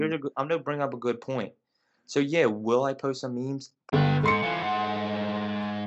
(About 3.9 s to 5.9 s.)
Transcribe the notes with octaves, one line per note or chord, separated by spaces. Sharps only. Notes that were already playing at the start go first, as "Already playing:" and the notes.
G1 B4 G5
G#2 A4 C6 C#7
E3 F4
G#2 F#5